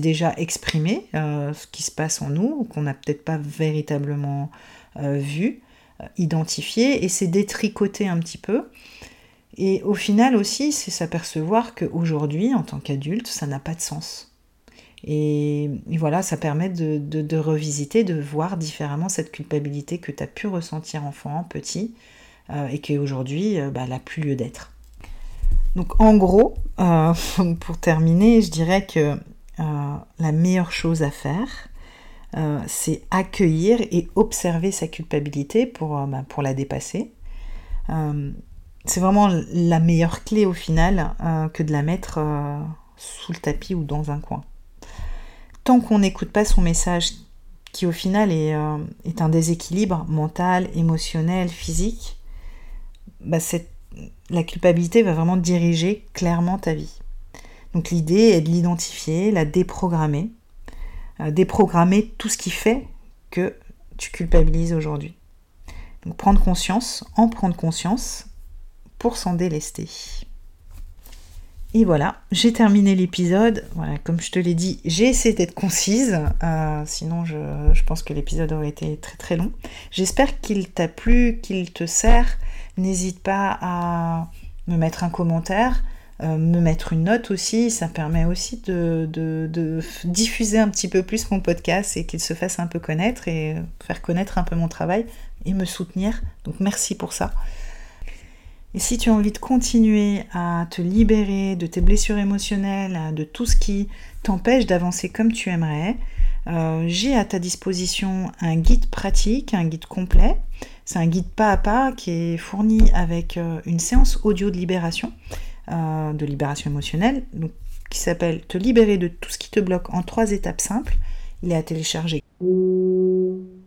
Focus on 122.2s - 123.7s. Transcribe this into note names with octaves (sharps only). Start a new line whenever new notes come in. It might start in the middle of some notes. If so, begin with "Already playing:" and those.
F#3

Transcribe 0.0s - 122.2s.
déjà exprimer euh, ce qui se passe en nous, qu'on n'a peut-être pas véritablement vu, identifié, et c'est détricoter un petit peu. Et au final aussi, c'est s'apercevoir qu'aujourd'hui, en tant qu'adulte, ça n'a pas de sens. Et, voilà, ça permet de, de, revisiter, de voir différemment cette culpabilité que tu as pu ressentir enfant, petit, et qui aujourd'hui euh, bah, n'a plus lieu d'être. Donc en gros, euh, pour terminer, je dirais que la meilleure chose à faire, c'est accueillir et observer sa culpabilité pour, bah, la dépasser. c'est vraiment la meilleure clé au final que de la mettre sous le tapis ou dans un coin. Tant qu'on n'écoute pas son message qui au final est un déséquilibre mental, émotionnel, physique, bah, la culpabilité va vraiment diriger clairement ta vie. Donc l'idée est de l'identifier, la déprogrammer, euh, déprogrammer tout ce qui fait que tu culpabilises aujourd'hui. Donc prendre conscience, en prendre conscience pour s'en délester. Et voilà, j'ai terminé l'épisode. Voilà, comme je te l'ai dit, j'ai essayé d'être concise. Euh, sinon, je, pense que l'épisode aurait été très très long. J'espère qu'il t'a plu, qu'il te sert. N'hésite pas à me mettre un commentaire, euh, me mettre une note aussi. Ça permet aussi de, diffuser un petit peu plus mon podcast et qu'il se fasse un peu connaître et faire connaître un peu mon travail et me soutenir. Donc merci pour ça. Et si tu as envie de continuer à te libérer de tes blessures émotionnelles, de tout ce qui t'empêche d'avancer comme tu aimerais, euh, j'ai à ta disposition un guide pratique, un guide complet. C'est un guide pas à pas qui est fourni avec euh, une séance audio de libération, euh, de libération émotionnelle, qui s'appelle Te libérer de tout ce qui te bloque en trois étapes simples. Il est à télécharger